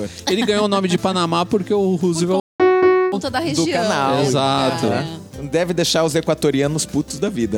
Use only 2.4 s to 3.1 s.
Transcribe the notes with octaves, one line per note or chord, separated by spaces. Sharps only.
F#4
F#4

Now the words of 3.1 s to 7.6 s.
conta da região. canal. Exato. É. Deve deixar os equatorianos putos da vida.